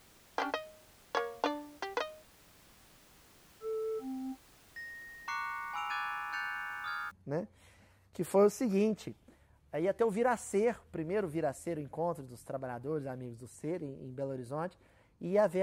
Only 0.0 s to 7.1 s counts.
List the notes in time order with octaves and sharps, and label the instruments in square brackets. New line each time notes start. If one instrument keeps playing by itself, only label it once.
[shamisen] C#4 D4 G4
D#5
A#3 C#5
D4 D5
G4
B4 D#5
[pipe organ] A4
C4
[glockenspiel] A#6
A#5 C#6 D6 F#6 C7 C#7
G#5 B5 E6 D7 F7
D6 F#6 G#6 A6 D#7
F#6 G6 A6 C#7 F7
D#6 F6 G#6